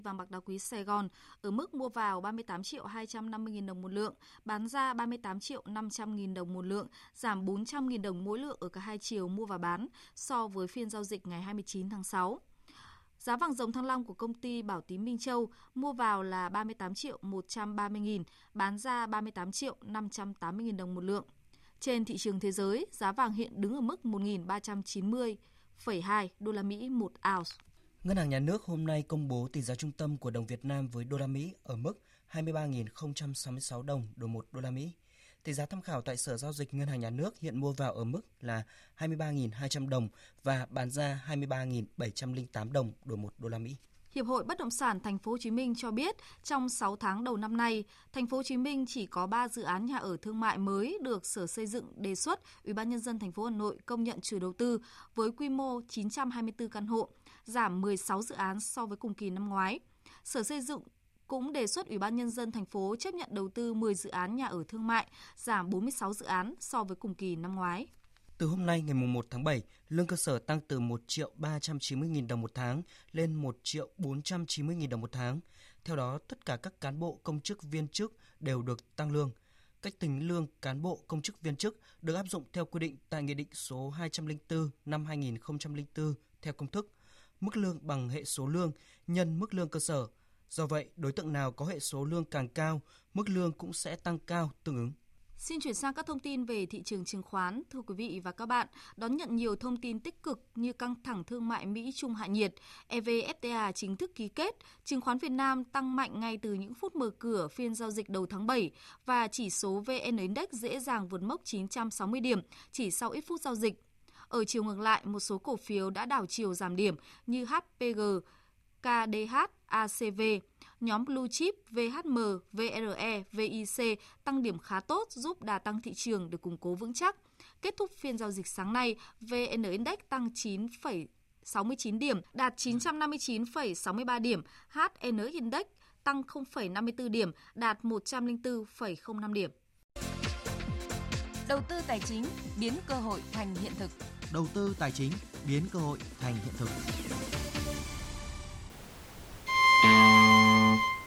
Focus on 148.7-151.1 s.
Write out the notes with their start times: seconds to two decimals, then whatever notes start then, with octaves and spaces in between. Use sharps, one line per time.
149.52 C6
149.84 A2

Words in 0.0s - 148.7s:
vàng bạc đá quý Sài Gòn ở mức mua vào 38 triệu 250 000 đồng một lượng, bán ra 38 triệu 500 000 đồng một lượng, giảm 400 000 đồng mỗi lượng ở cả hai chiều mua và bán so với phiên giao dịch ngày 29 tháng 6. Giá vàng dòng thăng long của công ty Bảo Tín Minh Châu mua vào là 38 triệu 130 nghìn, bán ra 38 triệu 580 nghìn đồng một lượng. Trên thị trường thế giới, giá vàng hiện đứng ở mức 1.390 1,2 đô la Mỹ một ounce. Ngân hàng Nhà nước hôm nay công bố tỷ giá trung tâm của đồng Việt Nam với đô la Mỹ ở mức 23.066 đồng đổi 1 đô la Mỹ. Tỷ giá tham khảo tại Sở Giao dịch Ngân hàng Nhà nước hiện mua vào ở mức là 23.200 đồng và bán ra 23.708 đồng đổi 1 đô la Mỹ. Hiệp hội Bất động sản Thành phố Hồ Chí Minh cho biết, trong 6 tháng đầu năm nay, Thành phố Hồ Chí Minh chỉ có 3 dự án nhà ở thương mại mới được Sở Xây dựng đề xuất Ủy ban nhân dân thành phố Hà Nội công nhận chủ đầu tư với quy mô 924 căn hộ, giảm 16 dự án so với cùng kỳ năm ngoái. Sở Xây dựng cũng đề xuất Ủy ban nhân dân thành phố chấp nhận đầu tư 10 dự án nhà ở thương mại, giảm 46 dự án so với cùng kỳ năm ngoái. Từ hôm nay ngày 1 tháng 7, lương cơ sở tăng từ 1 triệu 390 nghìn đồng một tháng lên 1 triệu 490 nghìn đồng một tháng. Theo đó, tất cả các cán bộ công chức viên chức đều được tăng lương. Cách tính lương cán bộ công chức viên chức được áp dụng theo quy định tại Nghị định số 204 năm 2004 theo công thức mức lương bằng hệ số lương nhân mức lương cơ sở. Do vậy, đối tượng nào có hệ số lương càng cao, mức lương cũng sẽ tăng cao tương ứng. Xin chuyển sang các thông tin về thị trường chứng khoán. Thưa quý vị và các bạn, đón nhận nhiều thông tin tích cực như căng thẳng thương mại Mỹ-Trung hạ nhiệt, EVFTA chính thức ký kết, chứng khoán Việt Nam tăng mạnh ngay từ những phút mở cửa phiên giao dịch đầu tháng 7 và chỉ số VN Index dễ dàng vượt mốc 960 điểm chỉ sau ít phút giao dịch. Ở chiều ngược lại, một số cổ phiếu đã đảo chiều giảm điểm như HPG, KDH, ACV, nhóm Blue Chip, VHM, VRE, VIC tăng điểm khá tốt giúp đà tăng thị trường được củng cố vững chắc. Kết thúc phiên giao dịch sáng nay, VN Index tăng 9, 69 điểm, đạt 959,63 điểm, HN Index tăng 0,54 điểm, đạt 104,05 điểm. Đầu tư tài chính biến cơ hội thành hiện thực. Đầu tư tài chính biến cơ hội thành hiện thực.